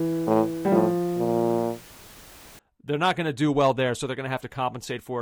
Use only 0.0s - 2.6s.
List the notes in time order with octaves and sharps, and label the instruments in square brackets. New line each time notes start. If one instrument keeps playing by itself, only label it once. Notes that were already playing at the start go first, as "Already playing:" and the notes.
Already playing: [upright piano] E3
[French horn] A2
[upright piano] G3
[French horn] A2 [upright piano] F3
[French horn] A#2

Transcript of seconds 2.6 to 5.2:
they're not going to do well there, so they're going to have to compensate for